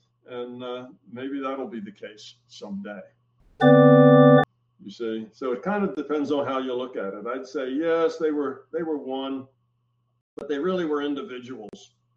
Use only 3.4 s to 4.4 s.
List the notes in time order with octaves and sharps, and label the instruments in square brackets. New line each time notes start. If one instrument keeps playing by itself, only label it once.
[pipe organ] D3 B3 C4 B4 D5 D6